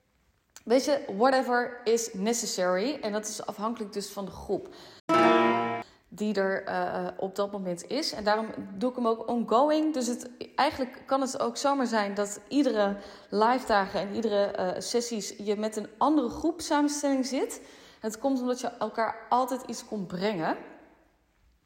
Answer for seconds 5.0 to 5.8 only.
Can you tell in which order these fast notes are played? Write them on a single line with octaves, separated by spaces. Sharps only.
E4 A#2 G3 A#3